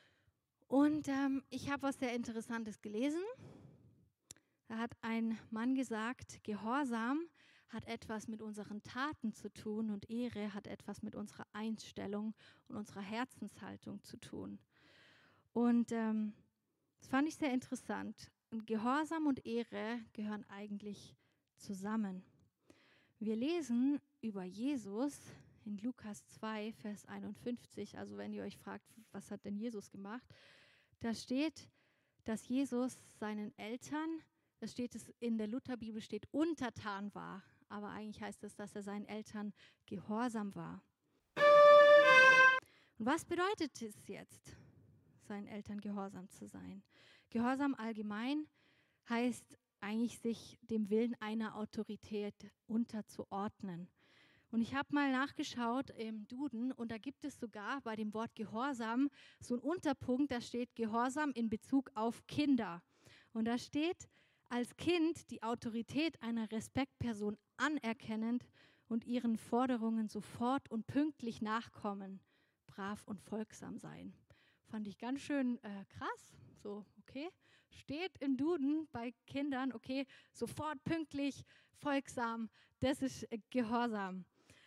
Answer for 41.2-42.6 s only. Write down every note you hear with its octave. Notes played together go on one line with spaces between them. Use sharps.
D5
C5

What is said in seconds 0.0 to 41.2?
Und ähm, ich habe was sehr Interessantes gelesen. Da hat ein Mann gesagt, Gehorsam hat etwas mit unseren Taten zu tun und Ehre hat etwas mit unserer Einstellung und unserer Herzenshaltung zu tun. Und ähm, das fand ich sehr interessant. Und Gehorsam und Ehre gehören eigentlich zusammen. Wir lesen über Jesus in Lukas 2, Vers 51. Also wenn ihr euch fragt, was hat denn Jesus gemacht? Da steht, dass Jesus seinen Eltern das steht es in der Lutherbibel steht, untertan war. Aber eigentlich heißt es, dass er seinen Eltern gehorsam war.